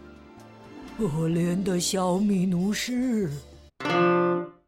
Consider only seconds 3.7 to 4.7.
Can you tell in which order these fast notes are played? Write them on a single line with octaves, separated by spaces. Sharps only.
C3 D4 F3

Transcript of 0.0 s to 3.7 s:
：“可怜的小米奴师，